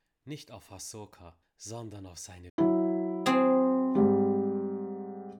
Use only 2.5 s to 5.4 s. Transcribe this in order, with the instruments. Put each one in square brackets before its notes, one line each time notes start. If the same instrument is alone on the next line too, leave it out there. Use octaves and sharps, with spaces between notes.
[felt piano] F#3 E4
[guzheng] C4 G#4
[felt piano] G#2 G3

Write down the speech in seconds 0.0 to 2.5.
Nicht auf Ahsoka, sondern auf seine